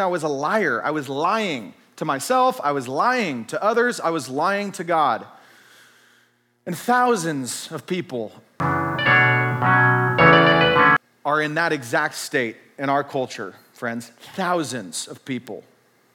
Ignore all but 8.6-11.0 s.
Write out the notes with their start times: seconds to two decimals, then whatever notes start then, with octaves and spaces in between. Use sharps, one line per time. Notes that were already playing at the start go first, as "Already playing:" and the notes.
Already playing: F#2 C#3 E3 B3 D4
8.99 D5
9.06 B2 A3 D4 C#5
9.62 B2 F#3 C#4
10.18 E2 C#3 E3 A3 C#4 C#5
10.33 D5
10.47 D5
10.61 B4
10.76 D3 A3 C#4